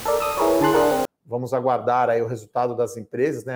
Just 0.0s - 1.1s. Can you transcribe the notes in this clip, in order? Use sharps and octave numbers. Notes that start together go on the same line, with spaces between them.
A4 A#4 D5
D#6 E6
E4 G#4 A#4 B4 C#5
D3 G#4 A5 C6 F#6
D4 G#4 A#4 F#5
C4